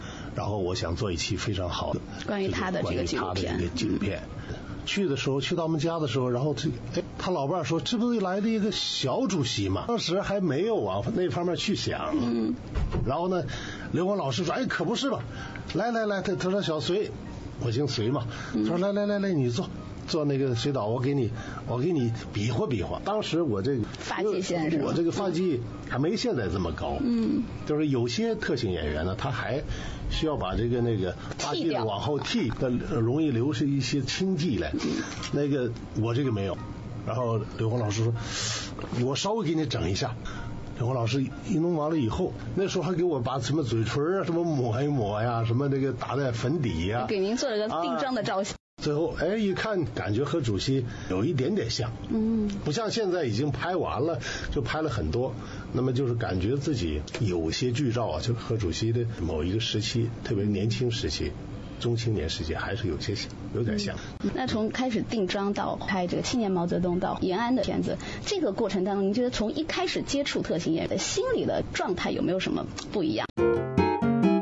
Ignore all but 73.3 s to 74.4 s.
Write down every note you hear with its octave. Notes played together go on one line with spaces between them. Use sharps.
D2 F4 A#4
C3
D#4 F#4 G#4 A4 G#5
C#3 A#3
G3 E4 G#5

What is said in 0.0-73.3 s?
然后我想做一期非常好的关于他的这个纪录片。纪录片。去的时候，去到我们家的时候，然后这哎，他老伴说：“这不是来的一个小主席嘛？”当时还没有往那方面去想。嗯。然后呢，刘光老师说：“哎，可不是吧？来来来，他他说小隋，我姓隋嘛。他说来来来来，你坐。”坐那个水岛，我给你，我给你比划比划。当时我这个发际线是我这个发际还没现在这么高。嗯。就是有些特型演员呢，他还需要把这个那个发际往后剃，的容易留下一些青迹来。那个我这个没有。然后刘红老师说，我稍微给你整一下。刘红老师一弄完了以后，那时候还给我把什么嘴唇啊什么抹一抹呀，什么那个打在粉底呀。给您做了个定妆的造型。最后，哎，一看感觉和主席有一点点像，嗯，不像现在已经拍完了，就拍了很多，那么就是感觉自己有些剧照啊，就和主席的某一个时期，特别年轻时期、中青年时期，还是有些有点像。那从开始定妆到拍这个青年毛泽东到延安的片子，这个过程当中，您觉得从一开始接触特型演员，心理的状态有没有什么不一样？